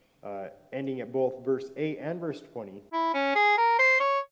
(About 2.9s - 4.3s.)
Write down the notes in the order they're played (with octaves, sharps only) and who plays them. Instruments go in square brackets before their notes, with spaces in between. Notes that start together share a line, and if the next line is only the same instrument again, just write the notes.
[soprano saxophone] E4
C#4
G#4
A#4
C5
C#5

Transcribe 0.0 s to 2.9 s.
uh, ending at both verse 8 and verse 20.